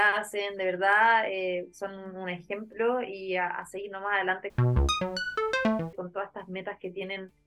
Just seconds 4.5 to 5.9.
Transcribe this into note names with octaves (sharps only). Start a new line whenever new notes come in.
B2
C#2
D#6
F#3
F#6
A4
C5
A3
E3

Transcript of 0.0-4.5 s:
hacen, de verdad, eh, son un ejemplo y a, seguir nomás adelante